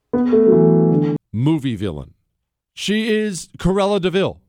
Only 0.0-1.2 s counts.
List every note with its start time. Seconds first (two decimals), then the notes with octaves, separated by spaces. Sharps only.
0.13 B3
0.32 A3
0.46 F#3
0.52 E3
0.91 D3